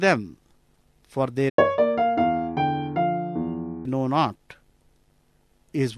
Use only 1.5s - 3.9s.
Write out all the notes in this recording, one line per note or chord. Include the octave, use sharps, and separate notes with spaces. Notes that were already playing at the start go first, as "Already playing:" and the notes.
C#5
A#3 D5
F5
E2 F5
D3 G5
F3 F5
E2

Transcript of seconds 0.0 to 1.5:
them, for they